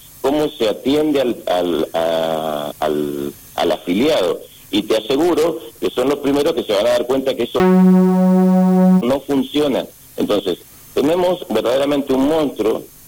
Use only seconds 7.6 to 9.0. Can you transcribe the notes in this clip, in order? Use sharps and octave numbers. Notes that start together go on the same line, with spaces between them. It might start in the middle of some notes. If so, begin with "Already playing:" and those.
Already playing: F#3